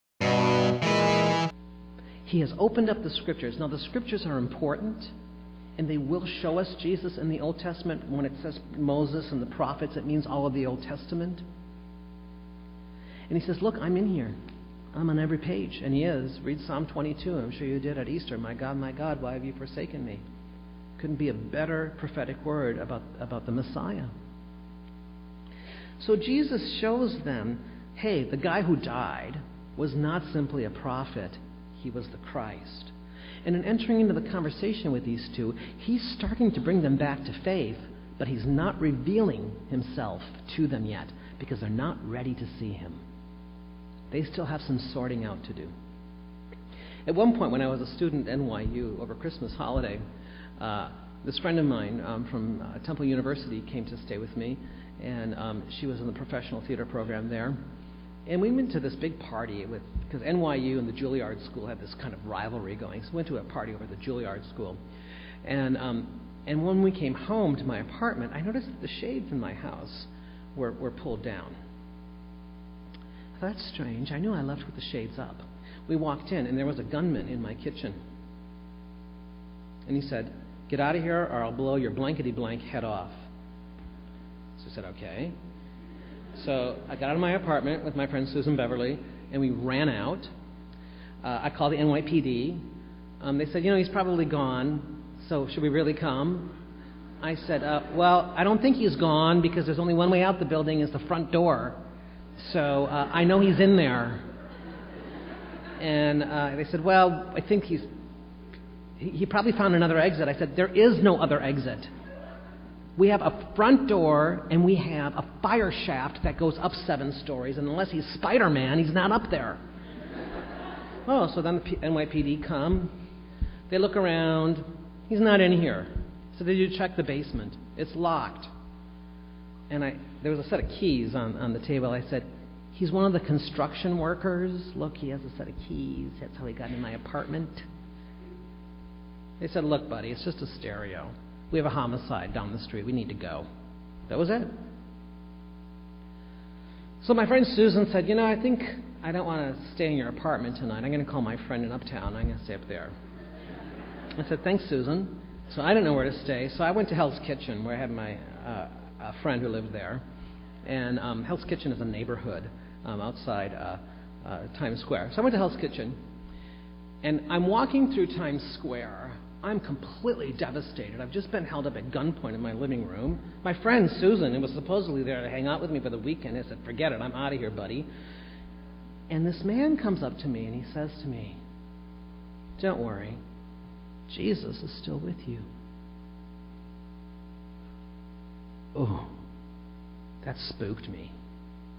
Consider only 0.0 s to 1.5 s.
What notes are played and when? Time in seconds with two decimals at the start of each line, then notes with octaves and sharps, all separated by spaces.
0.21 G2 B2
0.82 A#2 E3 G#3 B4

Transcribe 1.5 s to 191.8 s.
He has opened up the scriptures. Now, the scriptures are important, and they will show us Jesus in the Old Testament. When it says Moses and the prophets, it means all of the Old Testament. And he says, Look, I'm in here. I'm on every page. And he is. Read Psalm 22. I'm sure you did at Easter. My God, my God, why have you forsaken me? Couldn't be a better prophetic word about, about the Messiah. So Jesus shows them hey, the guy who died was not simply a prophet, he was the Christ. And in entering into the conversation with these two, he's starting to bring them back to faith, but he's not revealing himself to them yet because they're not ready to see him. They still have some sorting out to do. At one point, when I was a student at NYU over Christmas holiday, uh, this friend of mine um, from uh, Temple University came to stay with me, and um, she was in the professional theater program there. And we went to this big party with because NYU and the Juilliard School had this kind of rivalry going. So we went to a party over at the Juilliard School, and um, and when we came home to my apartment, I noticed that the shades in my house were were pulled down. That's strange. I knew I left with the shades up. We walked in, and there was a gunman in my kitchen. And he said, Get out of here, or I'll blow your blankety blank head off. So I said, Okay. So I got out of my apartment with my friend Susan Beverly, and we ran out. Uh, I called the NYPD. Um, they said, You know, he's probably gone, so should we really come? I said, uh, Well, I don't think he's gone because there's only one way out the building is the front door. So uh, I know he's in there. And uh, they said, Well, I think he's. He probably found another exit. I said, There is no other exit. We have a front door and we have a fire shaft that goes up seven stories. And unless he's Spider Man, he's not up there. oh, so then the NYPD come. They look around. He's not in here. So they do check the basement. It's locked. And I, there was a set of keys on, on the table. I said, He's one of the construction workers. Look, he has a set of keys. That's how he got in my apartment. They said, Look, buddy, it's just a stereo. We have a homicide down the street. We need to go. That was it. So my friend Susan said, You know, I think I don't want to stay in your apartment tonight. I'm going to call my friend in Uptown. I'm going to stay up there. I said, Thanks, Susan. So I didn't know where to stay. So I went to Hell's Kitchen, where I had my uh, friend who lived there. And um, Hell's Kitchen is a neighborhood um, outside uh, uh, Times Square. So I went to Hell's Kitchen, and I'm walking through Times Square. I'm completely devastated. I've just been held up at gunpoint in my living room. My friend Susan, who was supposedly there to hang out with me for the weekend, I said, Forget it, I'm out of here, buddy. And this man comes up to me and he says to me, Don't worry, Jesus is still with you. Oh, that spooked me.